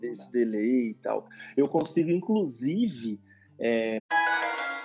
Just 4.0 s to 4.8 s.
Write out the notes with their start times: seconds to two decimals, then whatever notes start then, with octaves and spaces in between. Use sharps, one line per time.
4.11 E4 G#5
4.27 F#5
4.32 A#3
4.42 F5
4.53 C#4 F5